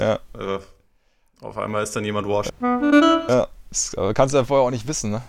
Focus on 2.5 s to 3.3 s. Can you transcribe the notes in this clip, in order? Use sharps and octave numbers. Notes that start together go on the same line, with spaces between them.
B3
D4
D4
E4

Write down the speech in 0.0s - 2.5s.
Ja. Also, auf einmal ist dann jemand washed.